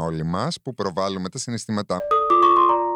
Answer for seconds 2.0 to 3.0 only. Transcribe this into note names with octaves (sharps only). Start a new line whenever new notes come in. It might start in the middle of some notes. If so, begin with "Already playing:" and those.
Already playing: D5
A4 D#6
F4 D6
C#6
F4
C6
D5 A#5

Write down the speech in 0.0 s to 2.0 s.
όλοι μας, που προβάλλουμε τα συναισθήματά